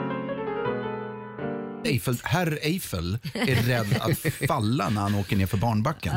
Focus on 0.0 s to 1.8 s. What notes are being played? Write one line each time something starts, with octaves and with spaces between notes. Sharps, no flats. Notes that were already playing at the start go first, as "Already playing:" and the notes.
Already playing: C#3 F#3 A3 C4 C#5
C5
C#5
A4
G#4
A#4
B2 G#3 B3 B4
A4
D3 G3 A#3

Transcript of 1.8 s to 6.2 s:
Eiffel, herr Eiffel är rädd att falla när han åker ner för barnbacken.